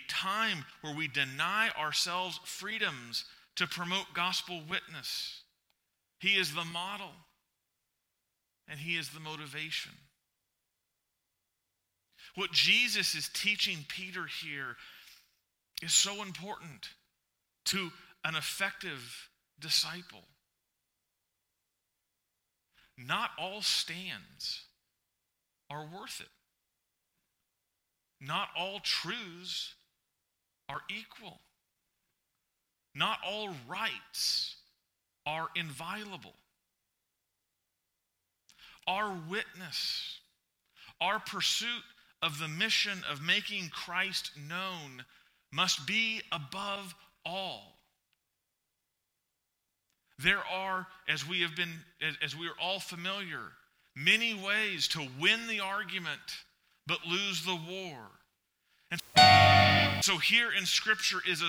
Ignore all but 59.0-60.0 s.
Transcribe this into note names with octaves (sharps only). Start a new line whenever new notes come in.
G1 D4 C#5 D#5 F5 F#5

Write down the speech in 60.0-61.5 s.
so here in Scripture is a